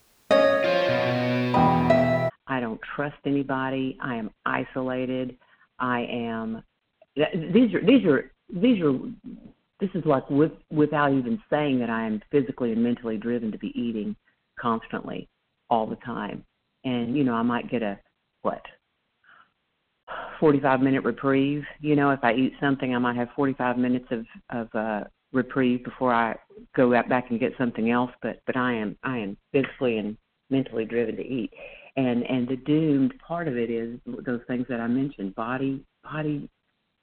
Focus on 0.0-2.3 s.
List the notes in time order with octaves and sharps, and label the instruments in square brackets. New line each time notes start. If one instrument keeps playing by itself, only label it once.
[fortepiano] C#4 [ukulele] C#5 D#5
[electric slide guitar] F4 C5
B2
[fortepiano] E2 G5 B5 [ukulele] D#5
[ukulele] E5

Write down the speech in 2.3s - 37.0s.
I don't trust anybody. I am isolated. I am. These are these are these are. This is like with, without even saying that I am physically and mentally driven to be eating constantly, all the time. And you know, I might get a what 45 minute reprieve. You know, if I eat something, I might have 45 minutes of of uh, reprieve before I go out back and get something else. But but I am I am physically and mentally driven to eat, and and the doomed part of it is those things that I mentioned: body body